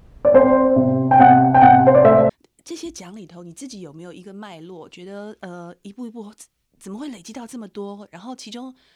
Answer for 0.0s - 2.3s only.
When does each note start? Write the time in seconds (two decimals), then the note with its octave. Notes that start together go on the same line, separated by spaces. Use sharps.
0.25 D5
0.34 C4 C5
0.76 C3
1.11 G5
1.19 C3 F#5
1.54 G5
1.61 C3 F#5
1.87 C5
1.95 D5
2.04 A3 E5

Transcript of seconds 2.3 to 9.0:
这些奖里头，你自己有没有一个脉络？觉得呃，一步一步怎么会累积到这么多？然后其中